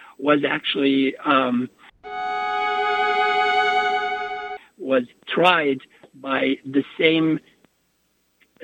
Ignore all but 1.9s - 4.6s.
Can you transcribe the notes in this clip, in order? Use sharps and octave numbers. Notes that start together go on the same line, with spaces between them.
G#4 F#5